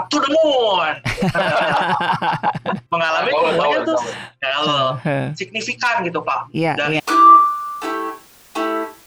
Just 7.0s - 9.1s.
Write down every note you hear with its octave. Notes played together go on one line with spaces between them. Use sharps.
A3 E4 G4 D6 F#6
A3 E4 G4
A3 E4 G4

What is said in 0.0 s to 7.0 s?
to the moon. Mengalami perubahannya tuh ya signifikan gitu pak. Yeah, dari